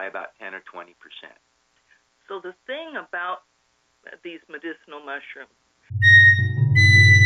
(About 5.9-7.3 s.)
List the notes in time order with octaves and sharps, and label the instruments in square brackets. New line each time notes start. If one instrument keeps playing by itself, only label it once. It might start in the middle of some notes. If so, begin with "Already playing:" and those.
Already playing: [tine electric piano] G2 A#2
[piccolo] A#6
[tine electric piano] G#2 B2
A#2 C#3
G2
[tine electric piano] G#2 [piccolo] B6
[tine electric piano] G2 A#2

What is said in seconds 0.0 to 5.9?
about 10 or 20 percent. So the thing about these medicinal mushrooms,